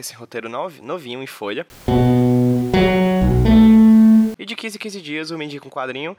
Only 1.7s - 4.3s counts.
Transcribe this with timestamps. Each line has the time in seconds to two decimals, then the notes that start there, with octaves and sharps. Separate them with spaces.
1.88 B2
2.74 F#3
3.21 B1
3.45 A3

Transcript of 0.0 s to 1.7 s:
sem roteiro novinho em folha.